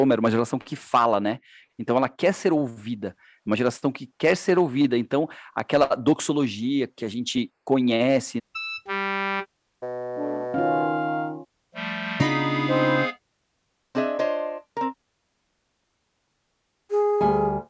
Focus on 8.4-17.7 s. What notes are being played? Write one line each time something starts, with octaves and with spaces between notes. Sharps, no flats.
E6
G3
B2
A3 D4
D#3 C#4 F4 F5
F3 G3 A3
C#3 B3 D4 D#4 F4 G#4 F5 B5
G#3 C4 C5
C4 D4 G#4 D#5 E5
D4 F4 C5 C#5 D#5
C4 A#4
G#4
D2 G3 G#5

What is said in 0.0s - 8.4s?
é uma geração que fala, né, então ela quer ser ouvida, uma geração que quer ser ouvida. Então, aquela doxologia que a gente conhece